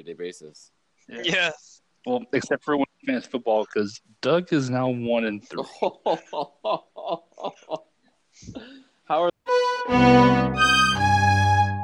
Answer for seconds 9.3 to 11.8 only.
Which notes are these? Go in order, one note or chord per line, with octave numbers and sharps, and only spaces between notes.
B4
C2 B3
D#6 G6
G2 G#5